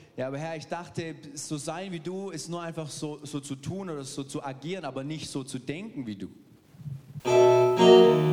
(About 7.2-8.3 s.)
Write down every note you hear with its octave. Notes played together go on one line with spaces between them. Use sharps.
B2 A4 E5
F#3 A#3 F#4 D#5 E5
D#2